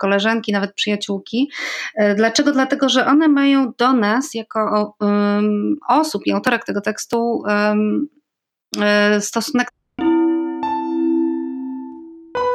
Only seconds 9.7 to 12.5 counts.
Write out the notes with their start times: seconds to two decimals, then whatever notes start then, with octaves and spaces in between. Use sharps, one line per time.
9.99 C4 E4
10.63 A5
12.35 B4 B5